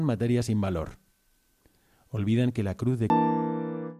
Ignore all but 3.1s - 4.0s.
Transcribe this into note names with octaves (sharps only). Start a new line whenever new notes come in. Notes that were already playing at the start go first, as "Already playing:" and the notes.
Already playing: E3 A#3 D4 A5